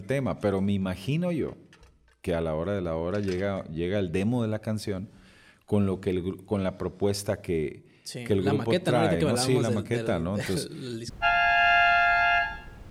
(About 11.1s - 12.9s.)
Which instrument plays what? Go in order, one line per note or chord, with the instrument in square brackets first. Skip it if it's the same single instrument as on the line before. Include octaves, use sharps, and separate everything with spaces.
[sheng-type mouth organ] F5 G#5 A5 F6